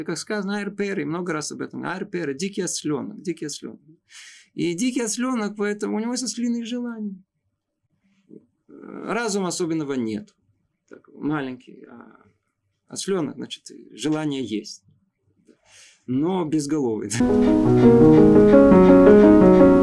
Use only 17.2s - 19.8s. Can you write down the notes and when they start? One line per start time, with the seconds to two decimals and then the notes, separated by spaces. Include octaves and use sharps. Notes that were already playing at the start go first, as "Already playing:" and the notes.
Already playing: B3
17.29 G#3
17.47 D#4
17.65 B2
17.83 A#3
18.00 D#3
18.17 G#3
18.35 G#3
18.53 C#4
18.71 F#3
18.88 C#4
19.06 G#3
19.23 D#4
19.41 F#3
19.60 C#4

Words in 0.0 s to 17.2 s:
как сказано, Айрпер, и много раз об этом. Айрпер, дикий осленок, дикий осленок. И дикий осленок, поэтому у него есть ослиные желания. Разума особенного нет. Так, маленький, а осленок, значит, желание есть. Но безголовый.